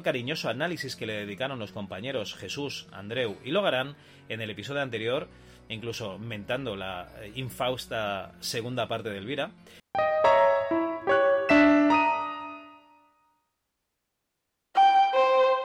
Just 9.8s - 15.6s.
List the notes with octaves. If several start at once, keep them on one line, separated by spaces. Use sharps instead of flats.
D#5 G5
C#5 E5 A#5 C#6
E4
G4 C#5 F#6
D4 E5 B6 E7
A#5 D#6 D#7
G5
C5